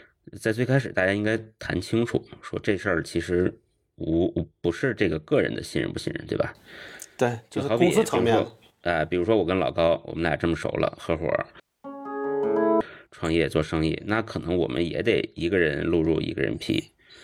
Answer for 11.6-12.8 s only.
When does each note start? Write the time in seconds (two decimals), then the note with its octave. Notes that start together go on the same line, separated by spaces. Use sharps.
11.84 C#4
12.05 G#4
12.24 D3
12.43 A2
12.56 E4